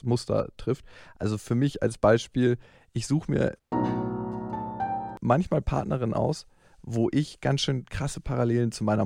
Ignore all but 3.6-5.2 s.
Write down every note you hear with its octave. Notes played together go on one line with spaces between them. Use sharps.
B1 A2 F#3 B3 A#5
A5
G5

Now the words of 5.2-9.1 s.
manchmal Partnerinnen aus, wo ich ganz schön krasse Parallelen zu meiner